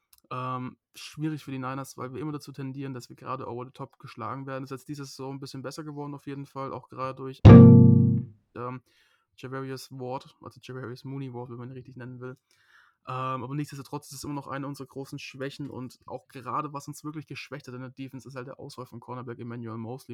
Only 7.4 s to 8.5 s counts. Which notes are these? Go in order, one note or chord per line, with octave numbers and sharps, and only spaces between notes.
G#2 C3 F3 A#3